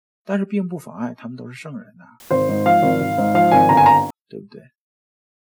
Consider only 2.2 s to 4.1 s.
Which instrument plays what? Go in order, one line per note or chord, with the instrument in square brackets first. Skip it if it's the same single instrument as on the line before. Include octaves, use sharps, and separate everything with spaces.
[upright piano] G#1 C5
G#2
F3 F5
G#1
G#1
G#2
F3 F5
G#1 G#5
G1 A#5
G#5
A#5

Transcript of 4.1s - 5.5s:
对不对？